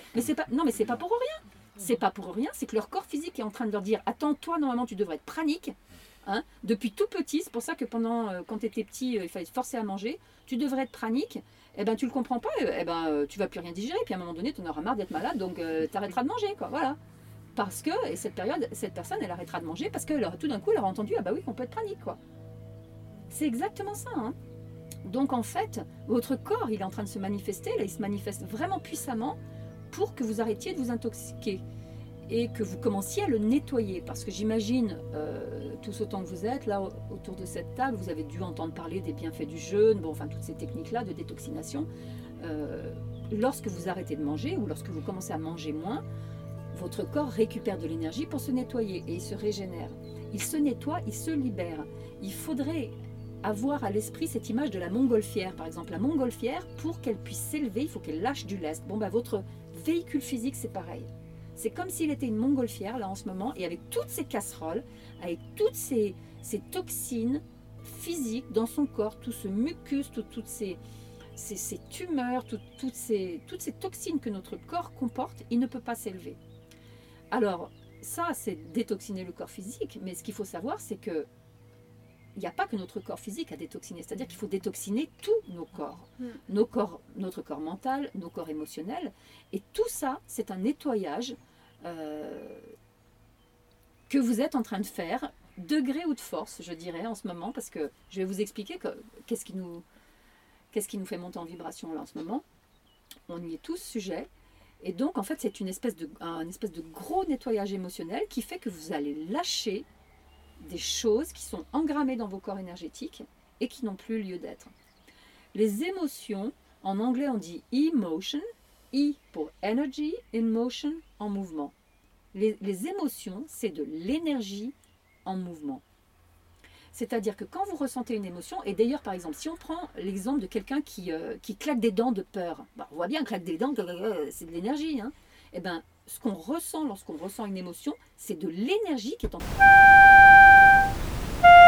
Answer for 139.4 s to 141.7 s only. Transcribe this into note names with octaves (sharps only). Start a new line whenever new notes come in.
G5
F5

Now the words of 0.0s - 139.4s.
Mais c'est pas, non, mais c'est pas pour rien. C'est pas pour rien, c'est que leur corps physique est en train de leur dire Attends, toi, normalement, tu devrais être pranique. Hein, depuis tout petit, c'est pour ça que pendant, euh, quand tu étais petit, euh, il fallait te forcer à manger, tu devrais être pranique, eh ben tu le comprends pas, et eh ben euh, tu vas plus rien digérer, puis à un moment donné, tu en auras marre d'être malade, donc tu arrêteras de manger, voilà. Parce que, et cette période, cette personne, elle arrêtera de manger parce que tout d'un coup, elle aura entendu, ah bah oui, on peut être pranique, quoi. C'est exactement ça, hein. Donc en fait, votre corps, il est en train de se manifester, là, il se manifeste vraiment puissamment pour que vous arrêtiez de vous intoxiquer et que vous commenciez à le nettoyer. Parce que j'imagine, euh, tous autant que vous êtes, là autour de cette table, vous avez dû entendre parler des bienfaits du jeûne, bon, enfin toutes ces techniques-là de détoxination. Euh, lorsque vous arrêtez de manger ou lorsque vous commencez à manger moins, votre corps récupère de l'énergie pour se nettoyer et il se régénère. Il se nettoie, il se libère. Il faudrait avoir à l'esprit cette image de la montgolfière. Par exemple, la montgolfière, pour qu'elle puisse s'élever, il faut qu'elle lâche du lest. Bon, bah, votre véhicule physique, c'est pareil. C'est comme s'il était une montgolfière là en ce moment et avec toutes ces casseroles, avec toutes ces, toxines physiques dans son corps, tout ce mucus, toutes ces, ces, tumeurs, toutes, ces, toutes ces toxines que notre corps comporte, il ne peut pas s'élever. Alors, ça, c'est détoxiner le corps physique, mais ce qu'il faut savoir, c'est que il n'y a pas que notre corps physique à détoxiner, c'est-à-dire qu'il faut détoxiner tous nos corps, mm. nos corps, notre corps mental, nos corps émotionnels, et tout ça, c'est un nettoyage que vous êtes en train de faire, de gré ou de force, je dirais, en ce moment, parce que je vais vous expliquer qu'est-ce qui qui nous fait monter en vibration là en ce moment On y est tous sujets. Et donc, en fait, c'est une espèce de, espèce de gros nettoyage émotionnel qui fait que vous allez lâcher des choses qui sont engrammées dans vos corps énergétiques et qui n'ont plus lieu d'être. Les émotions, en anglais on dit emotion, E pour energy, in motion, en mouvement. Les, émotions, c'est de l'énergie en mouvement. C'est-à-dire que quand vous ressentez une émotion, et d'ailleurs par exemple, si on prend l'exemple de quelqu'un qui, euh, qui claque des dents de peur, bah, on voit bien claque des dents, c'est de l'énergie. Hein. Et ben, ce qu'on ressent lorsqu'on ressent une émotion, c'est de l'énergie qui est en